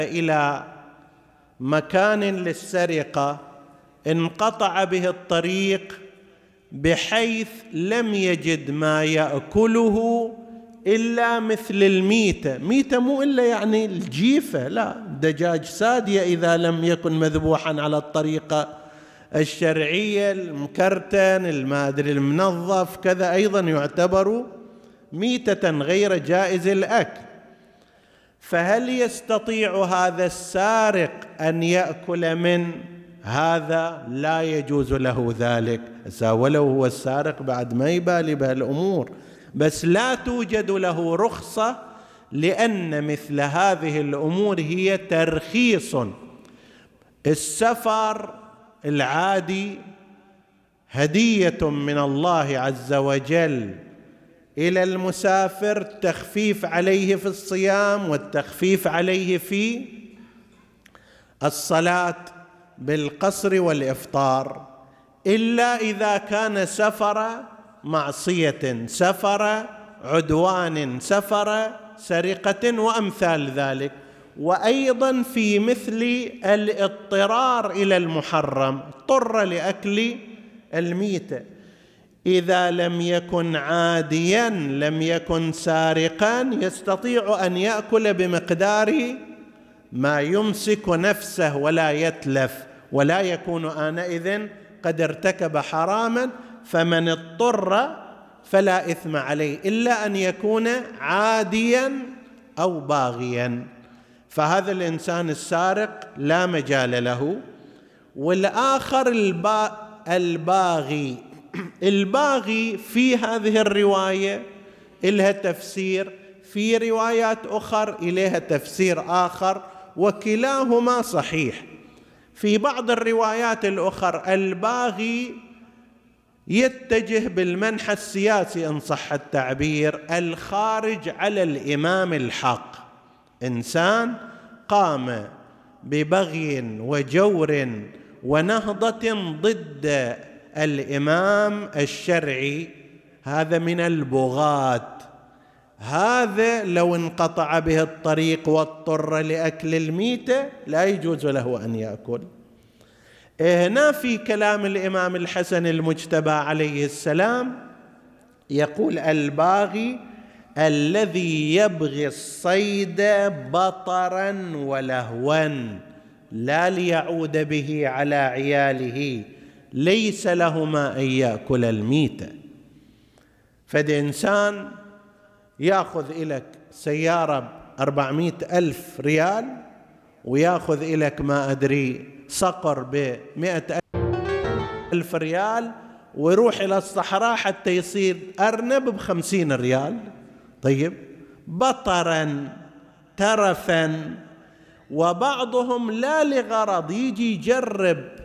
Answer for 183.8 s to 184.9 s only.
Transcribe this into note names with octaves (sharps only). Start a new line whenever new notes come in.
E2 G2 A#2 F3
F#4
G4 C#5
G1 D#2 A2 G4 A#4 E5
A4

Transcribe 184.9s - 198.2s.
ألف ريال ويروح إلى الصحراء حتى يصير أرنب بخمسين ريال. طيب. بطرا ترفا وبعضهم لا لغرض يجي يجرب